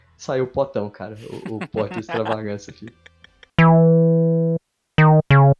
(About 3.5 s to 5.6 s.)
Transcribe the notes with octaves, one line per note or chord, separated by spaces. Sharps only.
E3
D#3
C#3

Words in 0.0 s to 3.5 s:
saiu o potão, cara. O, o pote de extravagância aqui.